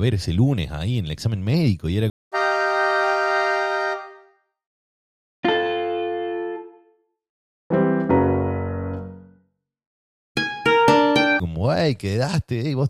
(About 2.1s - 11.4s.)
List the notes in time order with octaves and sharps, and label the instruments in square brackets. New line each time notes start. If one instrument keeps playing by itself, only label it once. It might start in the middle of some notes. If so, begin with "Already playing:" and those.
[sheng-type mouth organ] G4 D#5 F5 G5 A#5
[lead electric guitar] F4 A4
[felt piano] E3 G3 C4
F#1 C#3 F#3 B4 A#5
[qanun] G#5
A#4
D4
G5